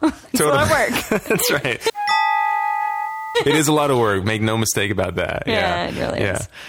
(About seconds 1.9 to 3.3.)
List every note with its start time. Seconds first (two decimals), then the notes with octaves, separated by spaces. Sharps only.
1.96 G#5
2.08 A5 D#6 B6